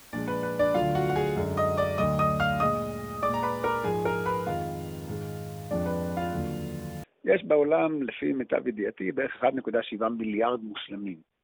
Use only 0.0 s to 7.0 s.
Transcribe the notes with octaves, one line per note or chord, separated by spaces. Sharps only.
A#2 F3 G#3 D4 D5
B4
B4
D4 D5
D2 D3 F#3 F4 F5
F#4 F#5
F#5
G#4 G#5
F#2 D3 G#3
D#5 D#6
D5 D6
D2 D3 F#3 D#5 D#6
D#5 D#6
F5 F6
A#2 G#3 D#5 D#6
A#2 G#3 D5 D6
A#5
B4 B5
A#4 A#5
G#2 F3 G#3 G#4 G#5
A#4 A#5
B4 B5
F2 D#3 G#3 F4 F5
G#2 D#3 G#3
F2 F3 G#3 D4 D5
B4
F4 F5
D#2 D3 F#3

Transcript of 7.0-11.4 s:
יש בעולם, לפי מיטב ידיעתי, בערך 1.7 מיליארד מוסלמים.